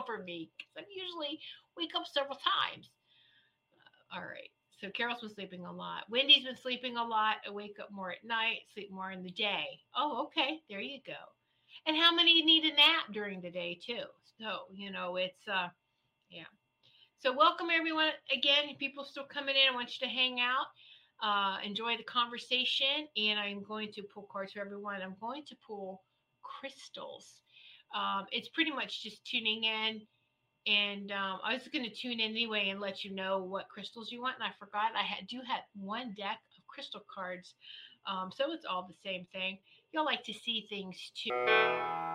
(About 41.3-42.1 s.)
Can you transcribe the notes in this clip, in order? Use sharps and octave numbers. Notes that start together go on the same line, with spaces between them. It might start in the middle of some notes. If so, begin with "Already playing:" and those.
Already playing: B2
E2 A3
E2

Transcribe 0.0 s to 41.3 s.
for me because I usually wake up several times. Uh, all right. So Carol's been sleeping a lot. Wendy's been sleeping a lot. I wake up more at night, sleep more in the day. Oh, okay. There you go. And how many need a nap during the day too? So, you know, it's uh yeah. So welcome everyone again. People still coming in. I want you to hang out uh, enjoy the conversation. And I'm going to pull cards for everyone. I'm going to pull crystals. Um, it's pretty much just tuning in. And um, I was going to tune in anyway and let you know what crystals you want. And I forgot I had, do have one deck of crystal cards. Um, so it's all the same thing. You'll like to see things too.